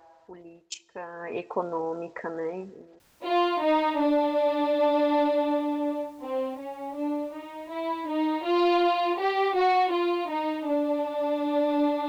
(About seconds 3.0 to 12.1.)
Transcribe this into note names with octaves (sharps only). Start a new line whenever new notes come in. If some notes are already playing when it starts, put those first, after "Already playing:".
F4
D#4
D4
C4
C#4
D4
D#4
E4
D#4
F4
G4
F#4
F4
D#4
D4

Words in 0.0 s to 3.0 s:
política, econômica, né,